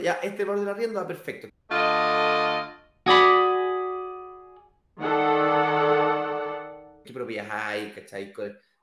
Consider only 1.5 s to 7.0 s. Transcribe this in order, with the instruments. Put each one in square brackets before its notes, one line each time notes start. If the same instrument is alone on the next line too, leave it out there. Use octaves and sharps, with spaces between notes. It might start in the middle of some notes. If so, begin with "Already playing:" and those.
[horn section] D3 A3 F4 D#5
[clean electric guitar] F#4 G#4 D5 B5
[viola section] D#3 A4 D5 F#5